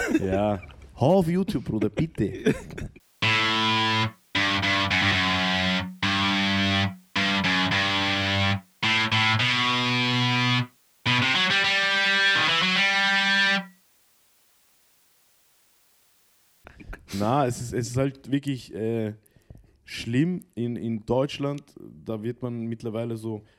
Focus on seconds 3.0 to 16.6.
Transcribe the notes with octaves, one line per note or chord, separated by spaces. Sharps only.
A2
G2
G2
F#2
G2
F#2
G2
G2
F#2
G2
A2
A2
B2
B2
C3
F#3
G3
G3
D#3
E3
F#3
G3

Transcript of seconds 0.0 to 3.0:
Ja. Hau auf YouTube, Bruder, bitte.